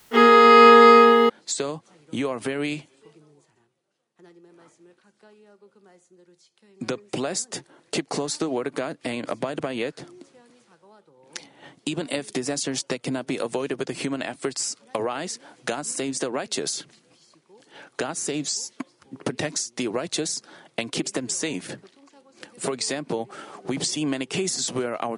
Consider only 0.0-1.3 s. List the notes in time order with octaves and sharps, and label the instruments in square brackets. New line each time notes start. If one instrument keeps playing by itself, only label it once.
[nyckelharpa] A#3 G#4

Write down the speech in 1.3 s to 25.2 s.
So you are very the blessed keep close to the word of God and abide by it. Even if disasters that cannot be avoided with human efforts arise, God saves the righteous. God saves, protects the righteous, and keeps them safe. For example, we've seen many cases where our